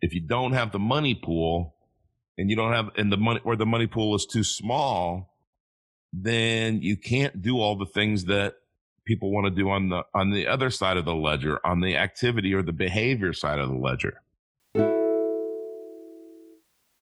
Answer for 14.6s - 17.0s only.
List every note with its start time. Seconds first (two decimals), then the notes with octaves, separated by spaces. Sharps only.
14.75 E4 F#4 A4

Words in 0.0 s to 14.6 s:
If you don't have the money pool and you don't have, and the money, or the money pool is too small, then you can't do all the things that people want to do on the, on the other side of the ledger, on the activity or the behavior side of the ledger.